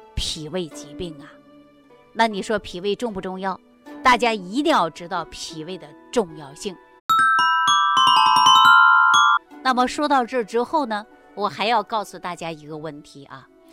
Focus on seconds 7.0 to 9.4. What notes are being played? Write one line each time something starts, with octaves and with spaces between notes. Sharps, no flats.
E6
G6
B5
D6
C6
B5
A5
B5
B5
C6
E6
F6
D6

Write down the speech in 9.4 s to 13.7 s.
那么说到这之后呢，我还要告诉大家一个问题啊。